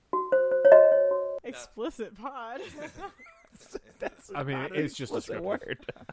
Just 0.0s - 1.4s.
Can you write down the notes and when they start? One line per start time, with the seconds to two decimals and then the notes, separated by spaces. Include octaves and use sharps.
0.13 F#4
0.32 C5
0.51 C5
0.65 C#5
0.72 F#4 D#5
0.92 C#5
1.11 F#4